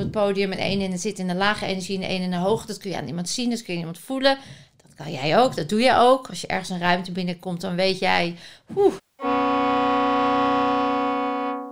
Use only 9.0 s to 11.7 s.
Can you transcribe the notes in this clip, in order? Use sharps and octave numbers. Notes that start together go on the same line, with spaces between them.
B3 C#4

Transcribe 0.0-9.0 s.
het podium. En één zit in een lage energie en één in een hoge. Dat kun je aan iemand zien, dat kun je iemand voelen. Dat kan jij ook, dat doe je ook. Als je ergens een ruimte binnenkomt, dan weet jij, oeh,